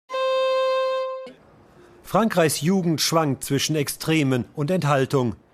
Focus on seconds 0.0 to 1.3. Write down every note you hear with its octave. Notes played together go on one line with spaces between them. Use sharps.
C5